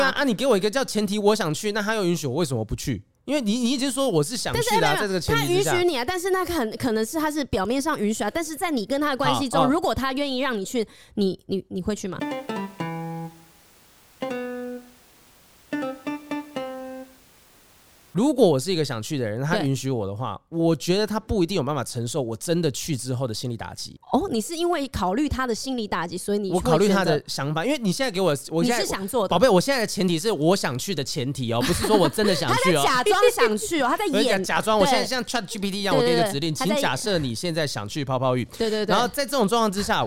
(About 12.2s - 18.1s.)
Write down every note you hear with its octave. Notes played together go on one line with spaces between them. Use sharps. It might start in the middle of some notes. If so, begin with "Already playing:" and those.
D4
C4
A3
G3
E3
C4
B3
D4
C4
D4
D4
C4